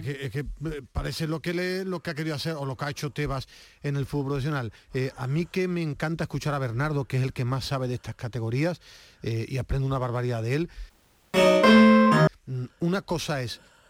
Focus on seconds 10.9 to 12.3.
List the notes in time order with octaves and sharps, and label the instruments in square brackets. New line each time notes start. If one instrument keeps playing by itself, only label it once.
[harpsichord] F#3 D4 D#4
[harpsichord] A3 [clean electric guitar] C5
[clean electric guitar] D#2 [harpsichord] D#4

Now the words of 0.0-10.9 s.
que, es que, parece lo que le, lo que ha querido hacer o lo que ha hecho Tebas en el fútbol profesional. Eh, a mí que me encanta escuchar a Bernardo, que es el que más sabe de estas categorías, eh, y aprendo una barbaridad de él.